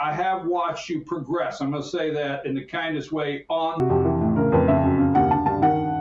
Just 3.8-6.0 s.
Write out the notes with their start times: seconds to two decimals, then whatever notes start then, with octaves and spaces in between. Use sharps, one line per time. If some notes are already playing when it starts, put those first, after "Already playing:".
Already playing: C3 F#4
3.90 F2 G4
4.05 E3
4.21 A2
4.36 C#3 A#4
4.52 F2 B4
4.68 C#3 E5
4.84 F#2
4.99 C#3
5.15 D#2 F#5
5.31 D3 A5
5.46 G2 A5
5.62 D#3 F#5